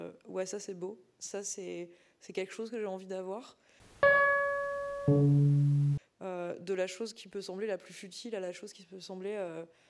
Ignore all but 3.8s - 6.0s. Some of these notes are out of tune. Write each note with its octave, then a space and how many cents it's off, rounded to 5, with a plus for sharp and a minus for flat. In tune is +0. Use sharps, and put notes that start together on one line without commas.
C#5 +30
D3 -45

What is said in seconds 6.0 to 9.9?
Euh, de la chose qui peut sembler la plus futile à la chose qui peut sembler euh,